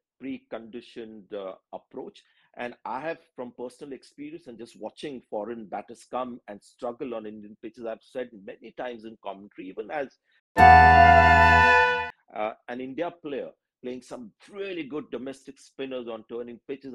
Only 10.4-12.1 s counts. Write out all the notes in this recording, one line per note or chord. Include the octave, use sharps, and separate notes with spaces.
E2 B4 F5 F#5 A5